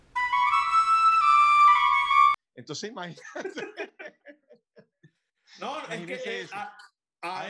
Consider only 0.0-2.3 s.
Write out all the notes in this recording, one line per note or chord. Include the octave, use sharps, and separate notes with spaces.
B5
C#6
D6
E6
E6
E6
D6
B5
C#6
C#6
D6